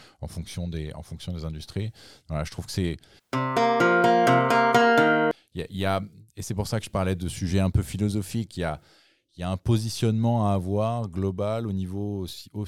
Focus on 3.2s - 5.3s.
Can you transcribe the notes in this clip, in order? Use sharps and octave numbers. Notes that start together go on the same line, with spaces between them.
C3
A#3
F3
A#3
C3
A#3
A#3
D#3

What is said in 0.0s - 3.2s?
en fonction des, en fonction des industries. Je trouve que c'est